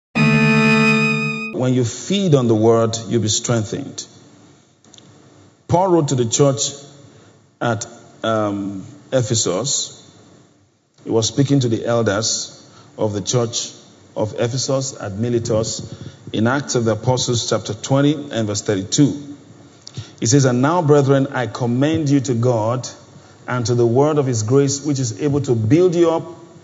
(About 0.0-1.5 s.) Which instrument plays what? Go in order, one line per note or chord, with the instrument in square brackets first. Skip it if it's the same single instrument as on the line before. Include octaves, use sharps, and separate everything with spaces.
[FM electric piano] D3 D#3 A#3 [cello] A3 [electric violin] D#6